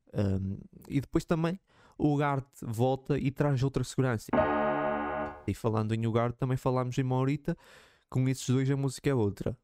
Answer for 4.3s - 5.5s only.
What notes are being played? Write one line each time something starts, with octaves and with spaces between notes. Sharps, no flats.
D2 D#5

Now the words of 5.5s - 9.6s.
E falando em Ugarte, também falámos em Maurita. Com esses dois, a música é outra.